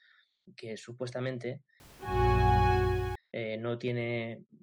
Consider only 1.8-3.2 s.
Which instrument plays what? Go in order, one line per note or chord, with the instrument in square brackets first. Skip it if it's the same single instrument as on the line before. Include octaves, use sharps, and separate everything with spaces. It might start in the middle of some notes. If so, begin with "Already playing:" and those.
[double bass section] A#1 F#2 [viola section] F#4 G#5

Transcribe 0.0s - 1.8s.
que supuestamente